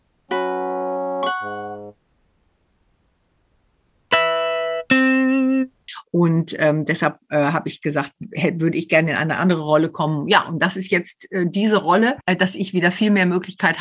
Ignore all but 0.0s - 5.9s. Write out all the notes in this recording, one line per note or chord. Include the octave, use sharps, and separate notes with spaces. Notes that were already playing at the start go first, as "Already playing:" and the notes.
F#3 C#4 F#4 B4
F#5 C#6
G#2
B4 E5
C4